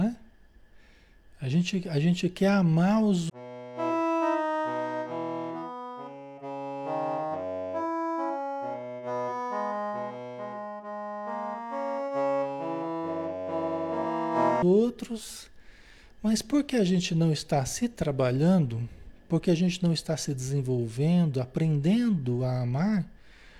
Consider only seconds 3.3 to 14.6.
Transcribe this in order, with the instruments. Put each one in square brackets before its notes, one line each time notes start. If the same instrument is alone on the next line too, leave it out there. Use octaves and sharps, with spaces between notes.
[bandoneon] B2
E4
D#4
B2
E3
B3
C#3
C#3
D#3
F#2
E4
C#4
B2
B3
G#3
B2
G#3
G#3
A#3
C#4
C#3
E3
F#2
E3
A#3
B2